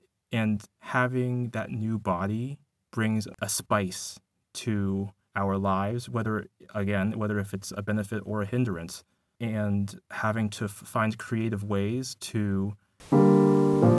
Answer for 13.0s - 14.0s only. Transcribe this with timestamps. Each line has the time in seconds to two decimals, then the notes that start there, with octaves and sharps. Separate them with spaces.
13.12 D3 G3 A#3
13.82 A#2 F3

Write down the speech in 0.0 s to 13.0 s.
And having that new body brings a spice to our lives, whether, again, whether if it's a benefit or a hindrance. And having to f- find creative ways to